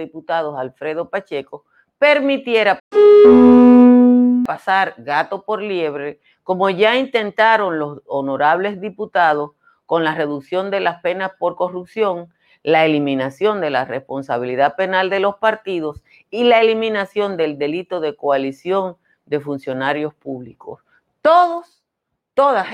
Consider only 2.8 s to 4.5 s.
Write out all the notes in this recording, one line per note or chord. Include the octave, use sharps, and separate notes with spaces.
G#4
B3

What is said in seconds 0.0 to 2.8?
Diputados, Alfredo Pacheco, permitiera